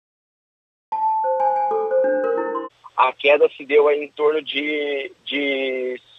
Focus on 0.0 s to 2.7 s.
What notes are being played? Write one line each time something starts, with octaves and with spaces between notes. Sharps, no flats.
A5
C5
G#5
G#5
A4
C5
D4
A#4
E4
C6